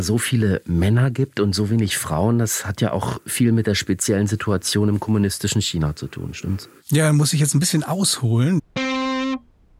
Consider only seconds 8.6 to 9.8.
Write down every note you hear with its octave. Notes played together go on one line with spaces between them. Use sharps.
C4